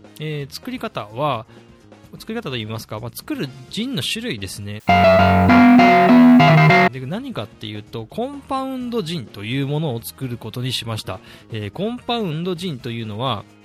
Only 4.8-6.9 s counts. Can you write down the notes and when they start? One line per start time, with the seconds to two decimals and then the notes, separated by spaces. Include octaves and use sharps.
4.89 F#2 F5
5.04 E5
5.19 F#2 F5
5.49 B3 F5
5.78 F#3 F5
6.09 B3 E5
6.40 D#3 F5
6.48 E5
6.57 F5
6.69 F#3 F5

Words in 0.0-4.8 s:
えー、作り方は、作り方といいますか、まあ、作るジンの種類ですね。